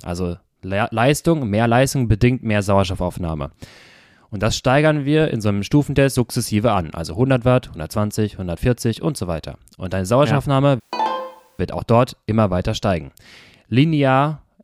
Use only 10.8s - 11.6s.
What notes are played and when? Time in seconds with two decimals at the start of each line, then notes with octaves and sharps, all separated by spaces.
10.93 B4
10.99 A5
11.06 C5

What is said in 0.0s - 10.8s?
Also Le Leistung, mehr Leistung bedingt mehr Sauerstoffaufnahme. Und das steigern wir in so einem Stufentest sukzessive an. Also 100 Watt, 120, 140 und so weiter. Und deine Sauerstoffaufnahme ja.